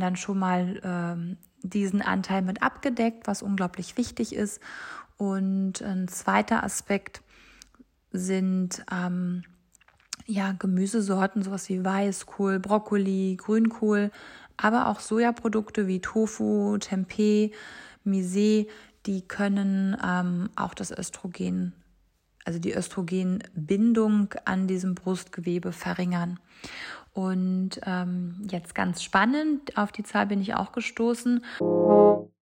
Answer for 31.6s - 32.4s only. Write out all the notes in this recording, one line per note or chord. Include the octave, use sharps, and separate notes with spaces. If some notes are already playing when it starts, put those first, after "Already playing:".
Already playing: G#2 F3
G#3